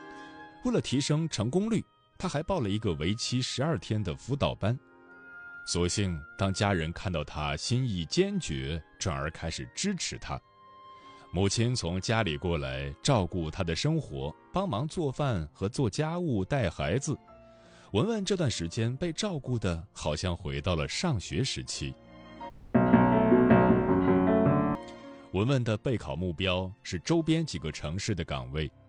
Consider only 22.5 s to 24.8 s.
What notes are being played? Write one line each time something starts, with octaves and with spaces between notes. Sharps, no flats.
B1
B1
A3
B2
B1
B1
F#2
F#2
A3
D3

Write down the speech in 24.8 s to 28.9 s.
文文的备考目标是周边几个城市的岗位，